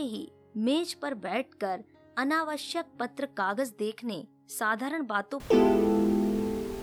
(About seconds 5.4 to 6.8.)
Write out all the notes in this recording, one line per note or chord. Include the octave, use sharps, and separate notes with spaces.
G#3 B3 E4 F4 G4 A4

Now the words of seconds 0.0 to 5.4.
ही मेज पर बैठकर अनावश्यक पत्र कागज़ देखने, साधारण बातों